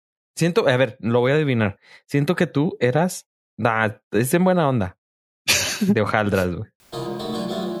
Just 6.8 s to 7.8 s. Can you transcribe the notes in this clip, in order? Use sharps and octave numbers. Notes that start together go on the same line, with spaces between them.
C2 C#3 E3 A#3 F4 D#5
C#2
B2 D#3 A3 B3 F#4
D3 E3 F#3 D4 F4 B4
F#3 G3 A3 B3 E4 F4
E3